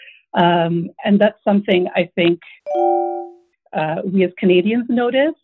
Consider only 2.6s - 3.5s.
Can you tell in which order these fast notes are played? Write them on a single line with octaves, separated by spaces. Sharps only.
D5 F#5 F4 G5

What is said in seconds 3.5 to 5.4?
uh, we as Canadians notice.